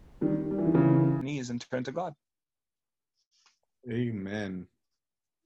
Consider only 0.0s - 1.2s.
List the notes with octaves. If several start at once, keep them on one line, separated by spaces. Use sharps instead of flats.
D#3 G3
G3
E3
D#3
C#3 E3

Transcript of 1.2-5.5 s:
knees and turn to God. Amen.